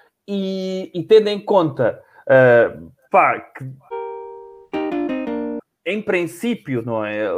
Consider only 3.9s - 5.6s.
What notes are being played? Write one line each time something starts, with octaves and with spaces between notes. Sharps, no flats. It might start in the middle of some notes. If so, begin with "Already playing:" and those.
Already playing: G4 A#4
D#4 G4
D4 F4
C4 D#4
A#3 D4